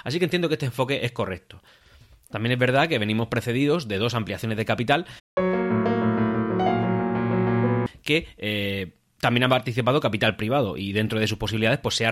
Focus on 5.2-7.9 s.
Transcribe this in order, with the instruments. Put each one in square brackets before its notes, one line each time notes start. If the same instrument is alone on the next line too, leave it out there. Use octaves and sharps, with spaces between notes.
[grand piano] F#3 C#5
A#3
A2
A#3
A2
A2
A2
F#3
F#5
A#2 F5
F#3
A#2
A#2
F#3
A#2
B3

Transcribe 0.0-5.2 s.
Así que entiendo que este enfoque es correcto. También es verdad que venimos precedidos de dos ampliaciones de capital